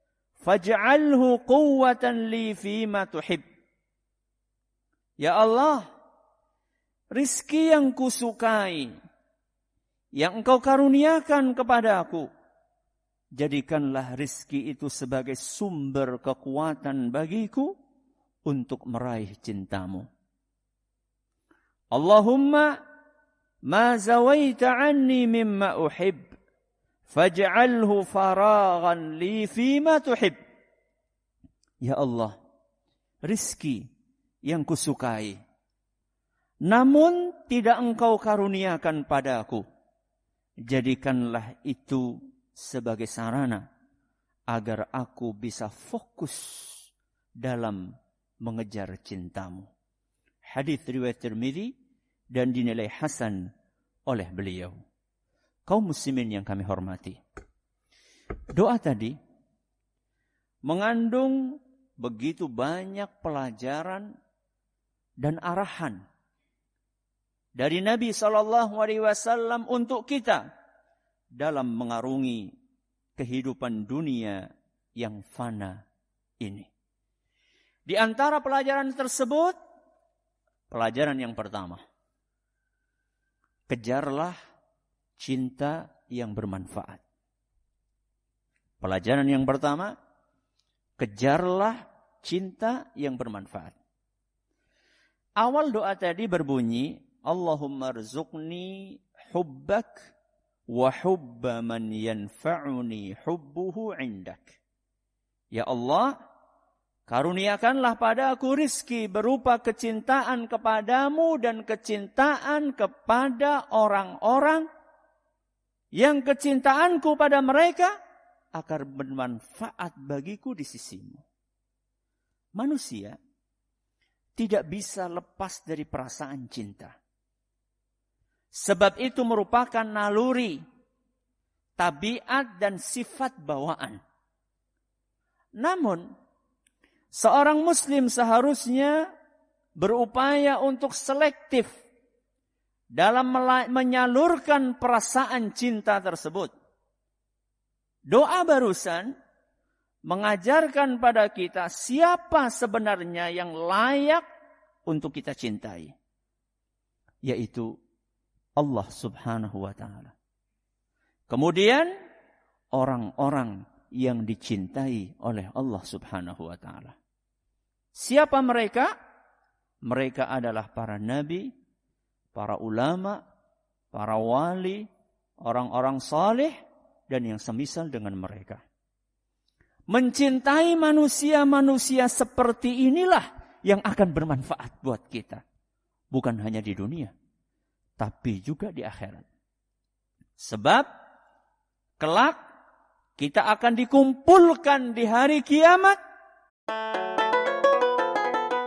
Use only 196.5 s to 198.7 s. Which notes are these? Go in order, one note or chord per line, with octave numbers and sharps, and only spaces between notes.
A3
F#3
A3 A4
B4
F3 C#5
C#5
B3
B4
F3 A4
G#4
B3
A4
B3 B4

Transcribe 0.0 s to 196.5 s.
faj'alhu quwwatan li fima tuhib. Ya Allah, rizki yang kusukai, yang engkau karuniakan kepada aku, jadikanlah rizki itu sebagai sumber kekuatan bagiku untuk meraih cintamu. Allahumma ma zawaita anni mimma uhib faj'alhu faraghan li fima tuhib. Ya Allah, rizki yang kusukai. Namun tidak engkau karuniakan padaku. Jadikanlah itu sebagai sarana agar aku bisa fokus dalam mengejar cintamu. Hadis riwayat Tirmidzi dan dinilai hasan oleh beliau kaum muslimin yang kami hormati. Doa tadi mengandung begitu banyak pelajaran dan arahan dari Nabi Shallallahu Alaihi Wasallam untuk kita dalam mengarungi kehidupan dunia yang fana ini. Di antara pelajaran tersebut, pelajaran yang pertama, kejarlah cinta yang bermanfaat. Pelajaran yang pertama, kejarlah cinta yang bermanfaat. Awal doa tadi berbunyi, Allahumma rzuqni hubbak wa hubba man yanfa'uni hubbuhu indak. Ya Allah, karuniakanlah pada aku rizki berupa kecintaan kepadamu dan kecintaan kepada orang-orang yang kecintaanku pada mereka akan bermanfaat bagiku di sisimu. Manusia tidak bisa lepas dari perasaan cinta. Sebab itu merupakan naluri, tabiat dan sifat bawaan. Namun, seorang muslim seharusnya berupaya untuk selektif dalam menyalurkan perasaan cinta tersebut. Doa barusan mengajarkan pada kita siapa sebenarnya yang layak untuk kita cintai. Yaitu Allah subhanahu wa ta'ala. Kemudian orang-orang yang dicintai oleh Allah subhanahu wa ta'ala. Siapa mereka? Mereka adalah para nabi, para ulama, para wali, orang-orang saleh, dan yang semisal dengan mereka. Mencintai manusia-manusia seperti inilah yang akan bermanfaat buat kita. Bukan hanya di dunia, tapi juga di akhirat. Sebab kelak kita akan dikumpulkan di hari kiamat